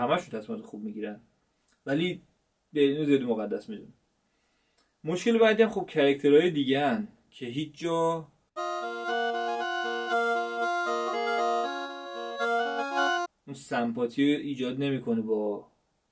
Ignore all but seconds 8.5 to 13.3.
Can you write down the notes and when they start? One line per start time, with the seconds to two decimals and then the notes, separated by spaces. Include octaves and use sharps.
8.57 F4 D#5
8.82 A#3 F5
9.07 A#3 F#5
9.33 F4 F#5
9.47 G#5
9.59 F4 F#5
9.84 A#3
10.10 A#3 F5
10.35 F4
10.61 F4
10.86 A#3 D#5
11.06 F#4
11.12 A#3 G#4
11.26 F5
11.37 F4 D#5
11.63 C#4 C#5
11.89 F4
12.15 A#3
12.39 A#3 F5
12.58 F#5
12.65 C#4
12.78 G#5
12.91 F4
12.97 F#5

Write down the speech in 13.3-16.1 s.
اون sympathy ایجاد نمی‌کنه با